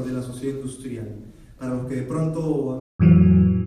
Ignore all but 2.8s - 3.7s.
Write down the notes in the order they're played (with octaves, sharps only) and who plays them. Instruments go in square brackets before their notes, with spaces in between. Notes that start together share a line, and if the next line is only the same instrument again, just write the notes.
[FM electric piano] F2 A2 E3 F#3